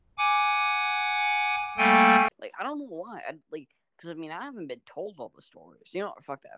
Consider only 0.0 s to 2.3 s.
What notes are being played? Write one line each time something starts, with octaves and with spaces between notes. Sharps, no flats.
F#5 G#5 D6
G3 A3 A#3 A4 G5 G#5